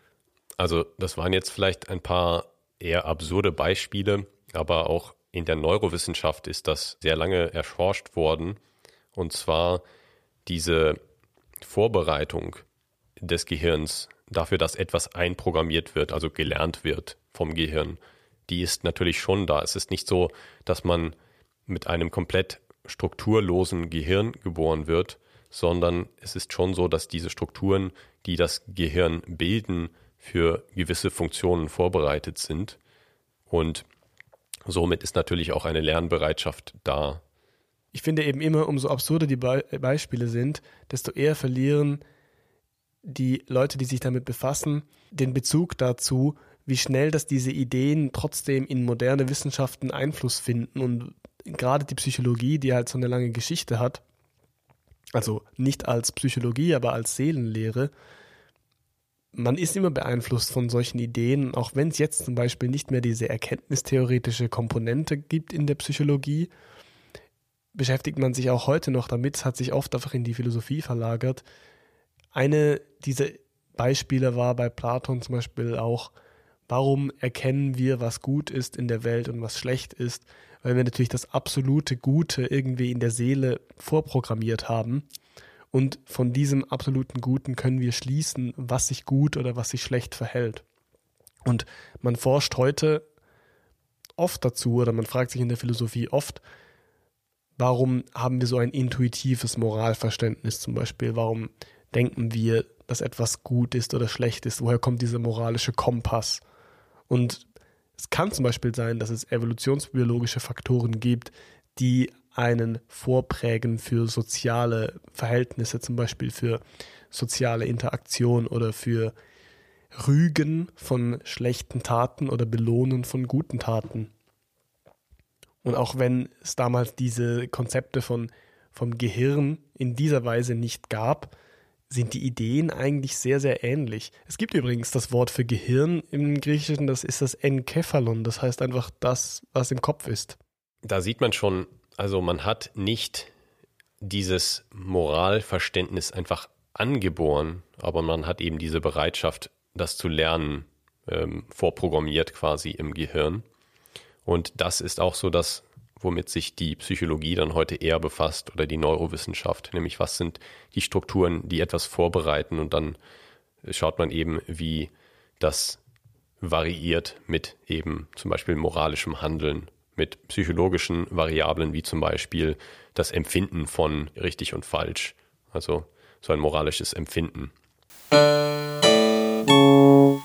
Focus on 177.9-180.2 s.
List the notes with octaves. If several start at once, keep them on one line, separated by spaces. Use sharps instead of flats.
D3 D4
A2 D5 B5
C#3 A5 C#6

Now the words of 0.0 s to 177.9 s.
Also das waren jetzt vielleicht ein paar eher absurde Beispiele, aber auch in der Neurowissenschaft ist das sehr lange erforscht worden. Und zwar diese Vorbereitung des Gehirns dafür, dass etwas einprogrammiert wird, also gelernt wird vom Gehirn, die ist natürlich schon da. Es ist nicht so, dass man mit einem komplett strukturlosen Gehirn geboren wird, sondern es ist schon so, dass diese Strukturen, die das Gehirn bilden, für gewisse Funktionen vorbereitet sind. Und somit ist natürlich auch eine Lernbereitschaft da. Ich finde eben immer, umso absurder die Be Beispiele sind, desto eher verlieren die Leute, die sich damit befassen, den Bezug dazu, wie schnell dass diese Ideen trotzdem in moderne Wissenschaften Einfluss finden und gerade die Psychologie, die halt so eine lange Geschichte hat, also nicht als Psychologie, aber als Seelenlehre, man ist immer beeinflusst von solchen Ideen, auch wenn es jetzt zum Beispiel nicht mehr diese erkenntnistheoretische Komponente gibt in der Psychologie, beschäftigt man sich auch heute noch damit, hat sich oft einfach in die Philosophie verlagert. Eine dieser Beispiele war bei Platon zum Beispiel auch, warum erkennen wir, was gut ist in der Welt und was schlecht ist, weil wir natürlich das absolute Gute irgendwie in der Seele vorprogrammiert haben. Und von diesem absoluten Guten können wir schließen, was sich gut oder was sich schlecht verhält. Und man forscht heute oft dazu oder man fragt sich in der Philosophie oft, warum haben wir so ein intuitives Moralverständnis zum Beispiel? Warum denken wir, dass etwas gut ist oder schlecht ist? Woher kommt dieser moralische Kompass? Und es kann zum Beispiel sein, dass es evolutionsbiologische Faktoren gibt, die einen vorprägen für soziale Verhältnisse, zum Beispiel für soziale Interaktion oder für Rügen von schlechten Taten oder Belohnen von guten Taten. Und auch wenn es damals diese Konzepte von, vom Gehirn in dieser Weise nicht gab, sind die Ideen eigentlich sehr, sehr ähnlich. Es gibt übrigens das Wort für Gehirn im Griechischen, das ist das Enkephalon, das heißt einfach das, was im Kopf ist. Da sieht man schon, also man hat nicht dieses Moralverständnis einfach angeboren, aber man hat eben diese Bereitschaft, das zu lernen, ähm, vorprogrammiert quasi im Gehirn. Und das ist auch so das, womit sich die Psychologie dann heute eher befasst oder die Neurowissenschaft, nämlich was sind die Strukturen, die etwas vorbereiten und dann schaut man eben, wie das variiert mit eben zum Beispiel moralischem Handeln, mit psychologischen Variablen wie zum Beispiel das Empfinden von richtig und falsch, also so ein moralisches Empfinden.